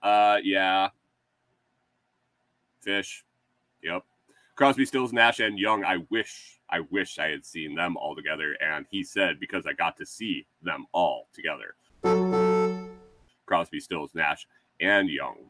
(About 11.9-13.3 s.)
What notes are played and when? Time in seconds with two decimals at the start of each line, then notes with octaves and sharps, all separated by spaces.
12.04 F#3 A4
12.32 F#3 A4